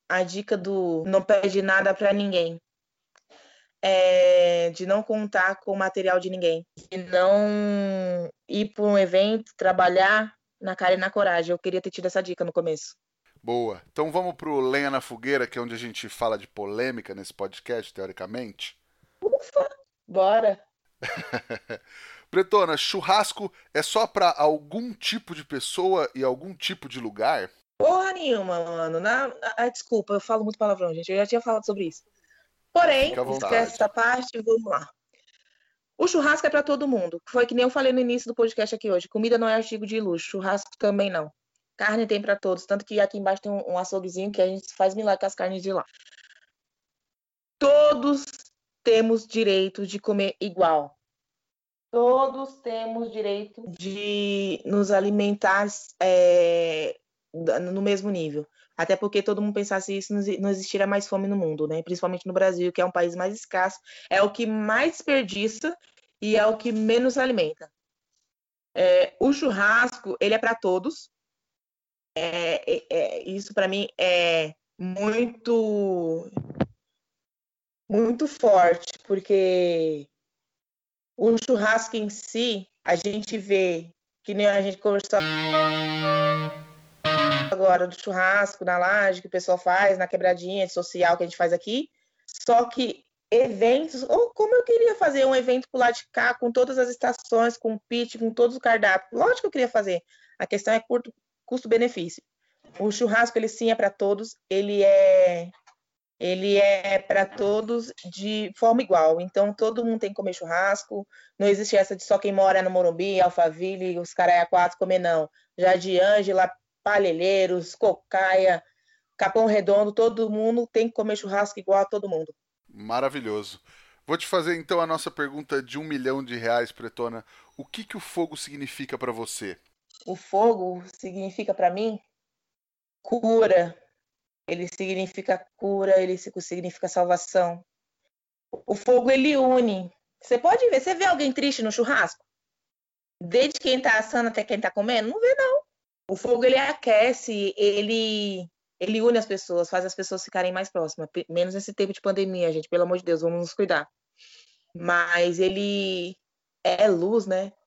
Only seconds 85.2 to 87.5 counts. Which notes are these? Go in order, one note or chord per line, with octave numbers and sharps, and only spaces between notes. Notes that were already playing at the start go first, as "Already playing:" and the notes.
Already playing: D#3
D#5
D5
D#3 D#5
D3
C#3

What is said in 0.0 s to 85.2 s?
a dica do não pede nada para ninguém. É, de não contar com o material de ninguém. De não ir para um evento, trabalhar na cara e na coragem. Eu queria ter tido essa dica no começo. Boa. Então vamos pro Lenha na Fogueira, que é onde a gente fala de polêmica nesse podcast, teoricamente. Ufa, bora. Pretona, churrasco é só para algum tipo de pessoa e algum tipo de lugar? Porra nenhuma, mano. Na, na, ah, desculpa, eu falo muito palavrão, gente. Eu já tinha falado sobre isso. Porém, esquece essa parte, vamos lá. O churrasco é para todo mundo. Foi que nem eu falei no início do podcast aqui hoje. Comida não é artigo de luxo, churrasco também não. Carne tem para todos, tanto que aqui embaixo tem um, um açouguezinho que a gente faz milagre com as carnes de lá. Todos temos direito de comer igual. Todos temos direito de nos alimentar é, no mesmo nível. Até porque todo mundo pensasse isso, não existiria mais fome no mundo, né? Principalmente no Brasil, que é um país mais escasso, é o que mais desperdiça e é o que menos alimenta. É, o churrasco, ele é para todos. É, é, é isso para mim é muito muito forte, porque o churrasco em si, a gente vê que nem a gente conversou